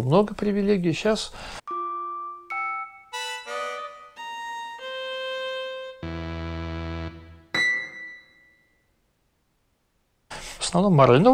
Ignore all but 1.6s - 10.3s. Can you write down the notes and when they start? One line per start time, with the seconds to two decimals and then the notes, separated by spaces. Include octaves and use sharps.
1.68 F4 D6
2.50 G5 E6 C#7
3.13 B4 A5 B5
3.47 B3 D5 D#5
4.17 A#5
4.80 C5
6.03 E2
7.54 B6 C7